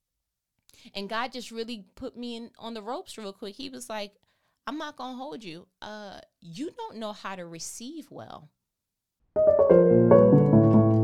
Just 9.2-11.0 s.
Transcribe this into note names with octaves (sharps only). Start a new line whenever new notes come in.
D#5
D5
C#5
F3 A#4 C5
A#2
G3 B4 C#5
D3
A2
A2